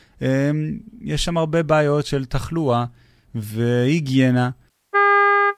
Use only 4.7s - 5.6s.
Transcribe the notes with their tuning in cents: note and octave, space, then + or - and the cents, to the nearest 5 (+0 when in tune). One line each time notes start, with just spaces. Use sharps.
G#4 -45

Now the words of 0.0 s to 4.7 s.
אה, יש שם הרבה בעיות של תחלואה והיגיינה,